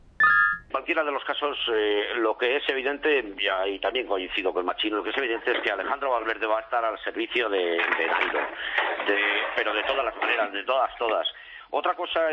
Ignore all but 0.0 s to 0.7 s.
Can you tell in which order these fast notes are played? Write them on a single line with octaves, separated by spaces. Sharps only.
A6 D#6 F6 G#6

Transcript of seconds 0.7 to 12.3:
cualquiera de los casos, eh, lo que es evidente, y también coincido con Machino, lo que es evidente es que Alejandro Valverde va a estar al servicio de, de Nairo, de, pero de todas las maneras, de todas, todas. Otra cosa